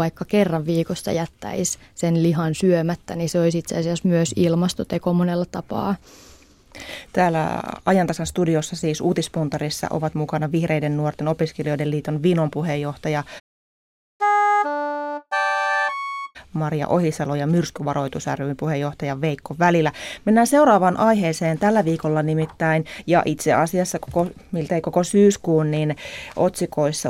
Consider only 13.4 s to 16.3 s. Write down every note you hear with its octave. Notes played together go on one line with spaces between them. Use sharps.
G#4
D4
D5 G5 A5
C#6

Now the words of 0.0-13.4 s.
vaikka kerran viikossa jättäisi sen lihan syömättä, niin se olisi itse asiassa myös ilmastoteko monella tapaa. Täällä ajantasan studiossa siis uutispuntarissa ovat mukana Vihreiden nuorten opiskelijoiden liiton Vinon puheenjohtaja